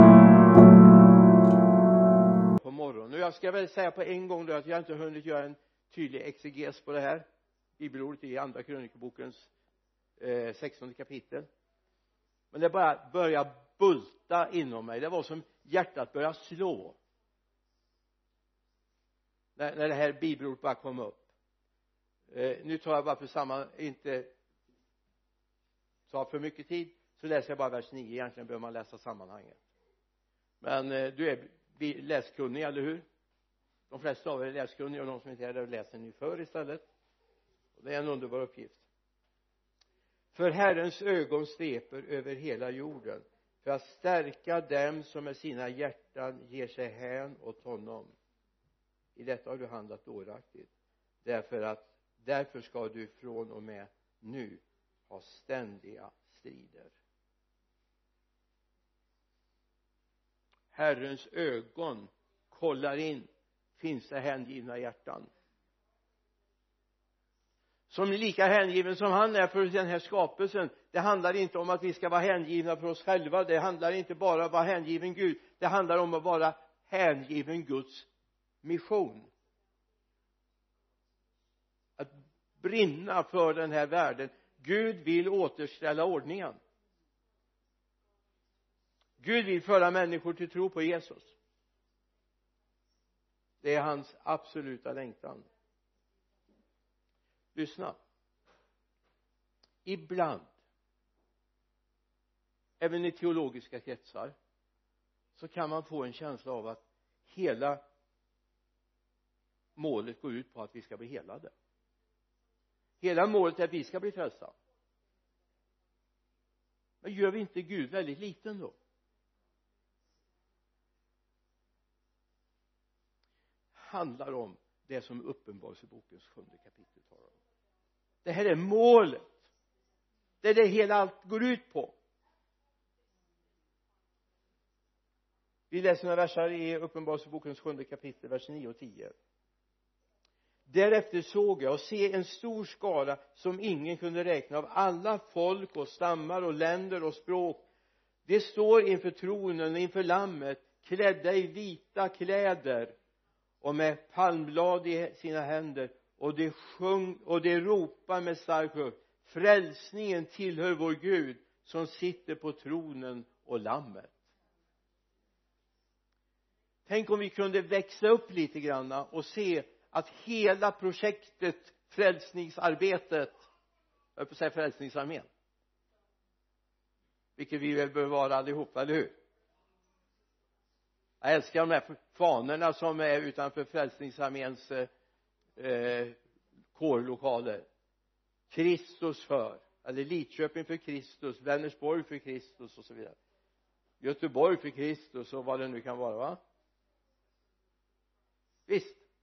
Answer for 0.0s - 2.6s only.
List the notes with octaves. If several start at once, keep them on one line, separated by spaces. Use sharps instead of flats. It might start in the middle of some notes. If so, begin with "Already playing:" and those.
Already playing: A#2 F#3 A3 E4
A#2 F#3 A3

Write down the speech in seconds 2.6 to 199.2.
på morgonen. Och jag ska väl säga på en gång då att jag inte hunnit göra en tydlig exeges på det här. Bibelordet i andra krönikebokens eh, 16 kapitel. Men det bara börjar bulta inom mig. Det var som hjärtat började slå. När, när det här bibelordet bara kom upp. Eh, nu tar jag bara för samma inte ta för mycket tid så läser jag bara vers 9 egentligen behöver man läsa sammanhanget. Men eh, du är läskunnig, eller hur? De flesta av er är läskunniga och de som inte är det läser ni för istället. Och det är en underbar uppgift. För Herrens ögon sveper över hela jorden för att stärka dem som med sina hjärtan ger sig hän åt honom. I detta har du handlat dåraktigt därför att därför ska du från och med nu ha ständiga strider. Herrens ögon kollar in. Finns det hängivna hjärtan? Som är lika hängiven som han är för den här skapelsen. Det handlar inte om att vi ska vara hängivna för oss själva. Det handlar inte bara om att vara hängiven Gud. Det handlar om att vara hängiven Guds mission. Att brinna för den här världen. Gud vill återställa ordningen. Gud vill föra människor till tro på Jesus. Det är hans absoluta längtan lyssna. Ibland även i teologiska kretsar så kan man få en känsla av att hela målet går ut på att vi ska bli helade. Hela målet är att vi ska bli frälsta. Men gör vi inte Gud väldigt liten då? Handlar om det som uppenbarelsebokens sjunde kapitel talar om. Det här är målet. Det är det hela allt går ut på. Vi läser några versar i uppenbarelsebokens sjunde kapitel vers 9 och 10 därefter såg jag och se en stor skara som ingen kunde räkna av. Alla folk och stammar och länder och språk. De står inför tronen och inför lammet klädda i vita kläder och med palmblad i sina händer och de sjung och de ropar med stark röst frälsningen tillhör vår Gud som sitter på tronen och lammet. Tänk om vi kunde växa upp lite granna och se att hela projektet frälsningsarbetet jag på att säga frälsningsarmén vilket vi väl bör vara allihopa, eller hur? Jag älskar de här fanorna som är utanför frälsningsarméns eh, eh kårlokaler. Kristus för eller Lidköping för Kristus Vänersborg för Kristus och så vidare. Göteborg för Kristus och vad det nu kan vara va? Visst